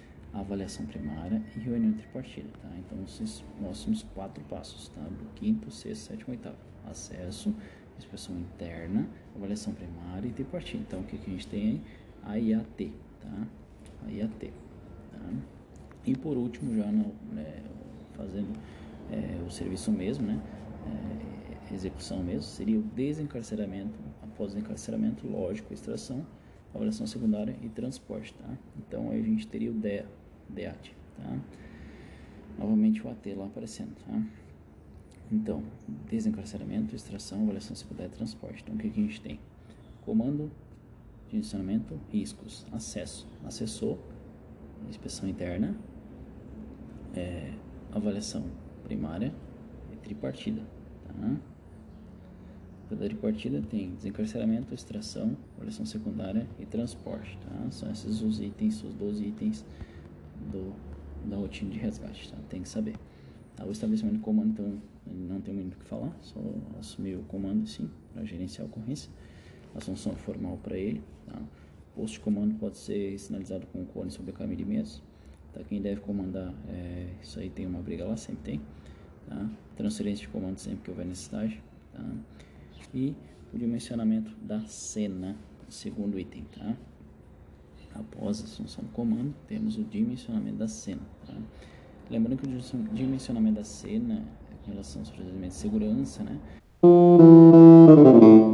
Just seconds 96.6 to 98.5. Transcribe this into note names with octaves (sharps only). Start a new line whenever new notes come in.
F3
E3
E3
D#3
D3
C3
A#2
A2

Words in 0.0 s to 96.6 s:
avaliação primária e reunião tripartida, tá? Então, esses nós temos quatro passos, tá? Do quinto, sexto, sétimo, oitavo. Acesso, inspeção interna, avaliação primária e tripartida. Então, o que, que a gente tem aí? A IAT, tá? A IAT, tá? E por último, já no, né, fazendo é, o serviço mesmo, né? É, execução mesmo, seria o desencarceramento, após o encarceramento, lógico, extração, avaliação secundária e transporte, tá? Então aí a gente teria o DEA, DEAT, tá? Novamente o AT lá aparecendo, tá? Então, desencarceramento, extração, avaliação secundária e transporte. Então o que, que a gente tem? Comando, direcionamento, riscos, acesso, acessou, inspeção interna, é, avaliação primária e tripartida, tá? Pela tripartida tem desencarceramento, extração, avaliação secundária e transporte, tá? São esses os itens, os 12 itens do, da rotina de resgate, tá? Tem que saber. Tá? O estabelecimento de comando, então, não tem muito o que falar, só assumir o comando, sim, para gerenciar a ocorrência. A função formal para ele, tá? Posto de comando pode ser sinalizado com o cone sobre a câmera de mesa. Tá? Quem deve comandar, é, isso aí tem uma briga lá, sempre tem. Tá? Transferência de comando sempre que houver necessidade. Tá? E o dimensionamento da cena, segundo item. Tá? Após a assunção do comando, temos o dimensionamento da cena. Tá? Lembrando que o dimensionamento da cena, em relação aos procedimentos de segurança, né,